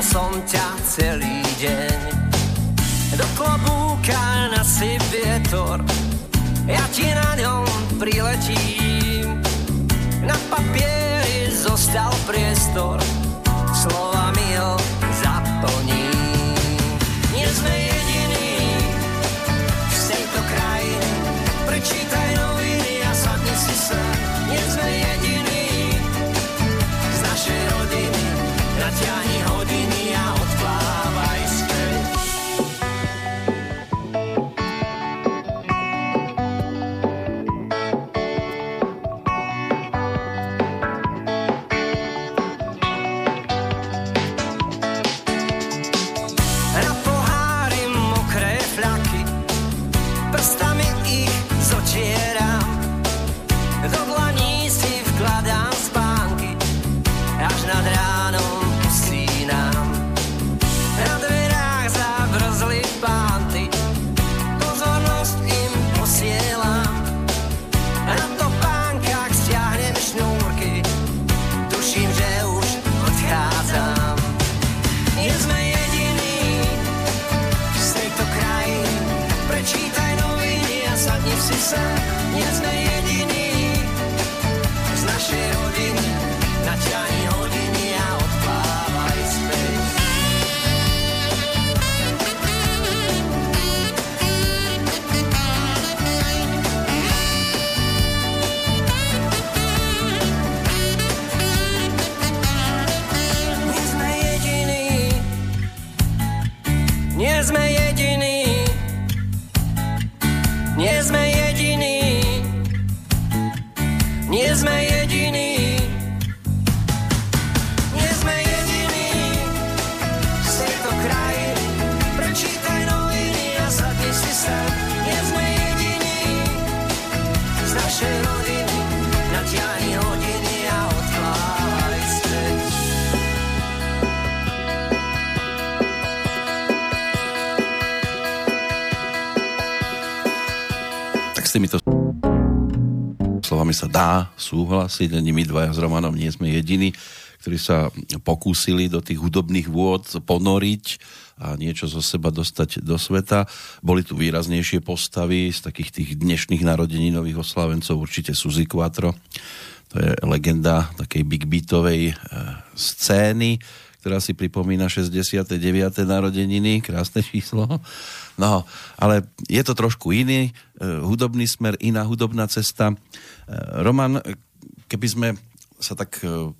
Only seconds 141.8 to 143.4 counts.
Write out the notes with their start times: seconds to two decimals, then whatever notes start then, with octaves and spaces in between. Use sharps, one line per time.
141.87 D#2 C3 E3 A#3
142.23 B1 E2 F3 G#3 C#4
142.70 B2 A#3
143.20 G2 A3 A#3